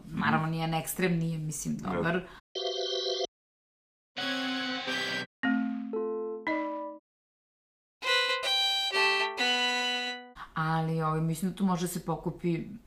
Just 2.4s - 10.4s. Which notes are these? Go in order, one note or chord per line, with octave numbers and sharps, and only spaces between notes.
F#4 G4 B4 C5 E5 F5
D#3 C4 C#4 C#5 F#5 G#6
B1 G4 G6 G#6 B6
A3 C4
F4 A4
D#4 D5 D#5 B5
B4 C5
G5
A3 G4
B3 B5